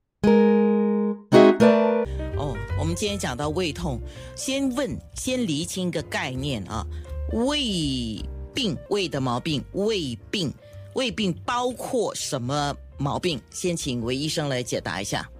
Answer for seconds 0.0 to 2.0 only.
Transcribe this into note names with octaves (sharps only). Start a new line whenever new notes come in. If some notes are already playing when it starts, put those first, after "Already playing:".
G#3 A#4
G#3 C4 D#4 F#4 G#4 E5
A3 A#4 B4 D5 A5